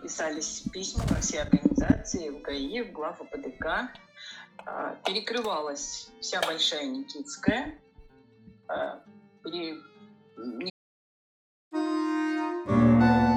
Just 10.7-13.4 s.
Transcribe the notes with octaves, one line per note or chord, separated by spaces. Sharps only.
D#4 F4
D2 A#2 G3 D4 C#5
B3 F#5 A5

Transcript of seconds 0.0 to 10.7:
писались письма во все организации, в ГАИ, в глав АПДК. А, перекрывалась вся Большая Никитская. А, не